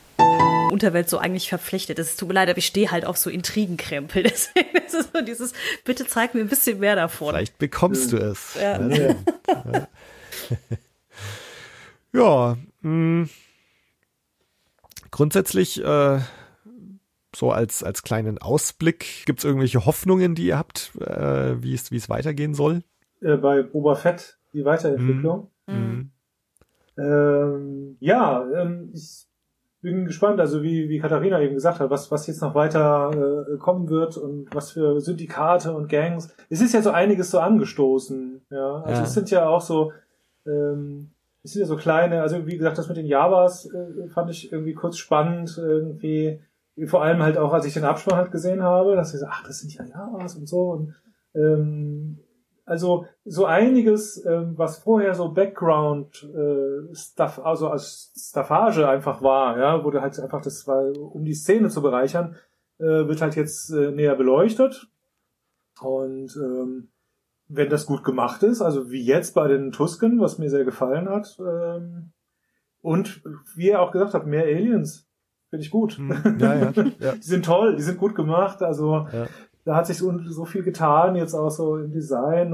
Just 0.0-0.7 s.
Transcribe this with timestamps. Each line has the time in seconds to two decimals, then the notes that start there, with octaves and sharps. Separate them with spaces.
0.19 E3 A5
0.39 E3 B5